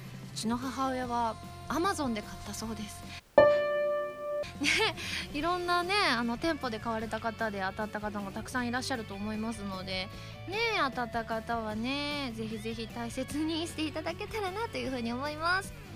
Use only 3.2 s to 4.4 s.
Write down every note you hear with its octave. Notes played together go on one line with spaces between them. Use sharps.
D5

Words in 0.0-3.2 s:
うちの母親はアマゾンで買ったそうです。